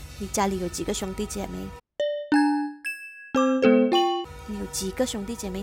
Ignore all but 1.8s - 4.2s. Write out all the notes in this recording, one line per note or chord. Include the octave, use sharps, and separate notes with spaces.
D5
D4 G#5 G#6
G#6 E7
C4 C5 D6
G#3 B3 A4 C5
F4 G5 C#6 F#7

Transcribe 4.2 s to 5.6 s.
你有几个兄弟姐妹？